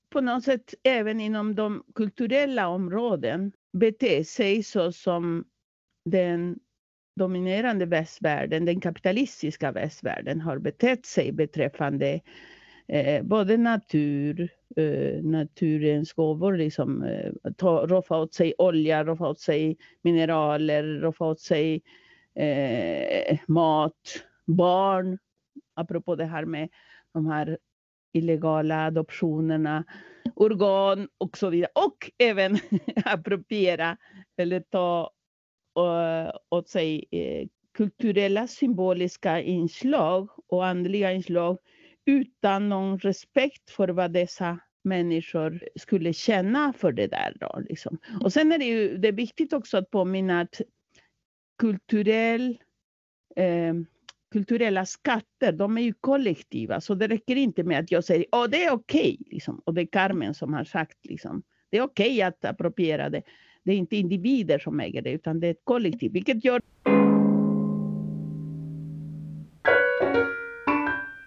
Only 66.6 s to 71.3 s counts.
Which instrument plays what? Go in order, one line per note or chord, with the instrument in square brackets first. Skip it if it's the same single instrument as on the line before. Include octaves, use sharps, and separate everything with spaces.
[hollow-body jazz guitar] D#2 G#3 C#4 G#4 B4 C5
[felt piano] B4 C#5 F6 F#6 G#6 B6
C#4 F#4 C#5
A#4
D4 B5 C#6 D7 E7
G6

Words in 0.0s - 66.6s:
på något sätt även inom de kulturella områden bete sig så som den dominerande västvärlden, den kapitalistiska västvärlden har betett sig beträffande eh, både natur, eh, naturens gåvor, liksom, eh, ta, roffa åt sig olja, roffa åt sig mineraler, roffa åt sig eh, mat, barn. Apropå det här med de här illegala adoptionerna, organ och så vidare. Och även appropriera eller ta uh, åt sig eh, kulturella symboliska inslag och andliga inslag utan någon respekt för vad dessa människor skulle känna för det där. Då, liksom. Och sen är det ju det är viktigt också att påminna att kulturell, eh, kulturella skatter, de är ju kollektiva, så det räcker inte med att jag säger att det är okej, okay, liksom. och det är Carmen som har sagt liksom. det är okej okay att appropriera det. Det är inte individer som äger det, utan det är ett kollektiv, vilket gör